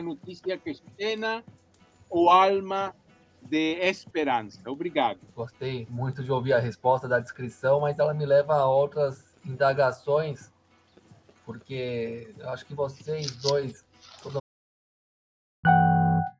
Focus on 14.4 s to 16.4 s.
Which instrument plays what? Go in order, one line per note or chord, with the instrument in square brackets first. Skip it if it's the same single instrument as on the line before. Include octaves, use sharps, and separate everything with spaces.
[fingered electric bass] G2 E3 [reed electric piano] F#5 G5 F#6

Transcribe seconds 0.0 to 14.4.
notícia que llena o alma de esperança. Obrigado. Gostei muito de ouvir a resposta da descrição, mas ela me leva a outras indagações, porque eu acho que vocês dois, todo